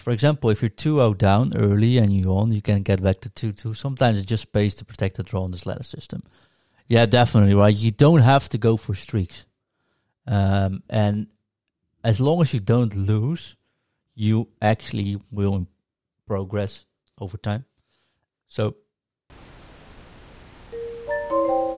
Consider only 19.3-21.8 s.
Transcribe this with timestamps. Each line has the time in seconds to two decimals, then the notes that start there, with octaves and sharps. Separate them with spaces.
20.72 A#4
21.07 D5 A#5 A6
21.30 E4 C#5 C6
21.45 C5 G5